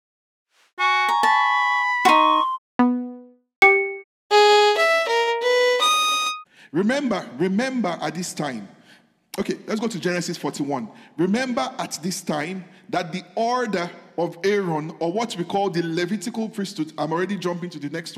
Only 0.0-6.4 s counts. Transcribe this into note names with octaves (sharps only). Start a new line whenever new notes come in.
F#4 G#5 C#6
A#5
A5 B5
D#4 F#4 C6 C#6
B3
G4 C#7
G#4
E5
A#4
B4
D#6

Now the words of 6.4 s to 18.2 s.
Remember, remember at this time, Okay, let's go to Genesis 41. Remember at this time that the order of Aaron, or what we call the Levitical priesthood, I'm already jumping to the next